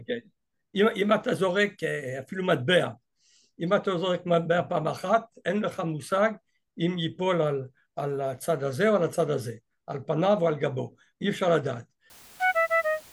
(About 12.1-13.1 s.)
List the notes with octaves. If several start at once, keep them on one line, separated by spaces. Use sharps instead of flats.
F#5
E5
E5
D#5